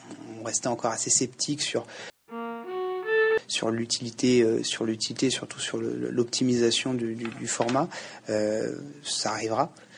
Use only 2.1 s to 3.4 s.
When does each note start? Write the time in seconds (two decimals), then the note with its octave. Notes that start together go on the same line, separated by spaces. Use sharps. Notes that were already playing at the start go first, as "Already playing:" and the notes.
2.30 A#3
2.66 F#4
3.05 A4